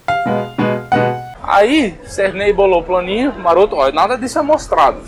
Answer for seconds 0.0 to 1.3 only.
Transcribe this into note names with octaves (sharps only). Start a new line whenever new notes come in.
F5
B2 G#3 B3
B2 G#3 B3
B2 G#3 B3 F#5